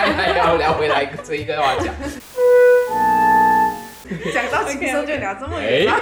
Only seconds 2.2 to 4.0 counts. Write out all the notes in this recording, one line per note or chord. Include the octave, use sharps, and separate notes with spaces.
B4
B1 A#3 G#4 A5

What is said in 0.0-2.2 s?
还 还要聊回来这一个话讲，